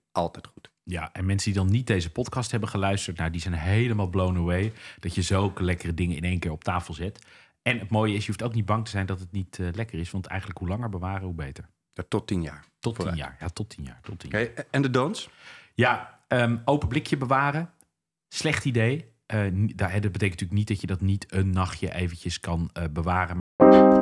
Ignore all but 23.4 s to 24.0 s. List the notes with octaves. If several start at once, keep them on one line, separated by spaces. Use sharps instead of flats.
G3 C4 D#4 G4 C5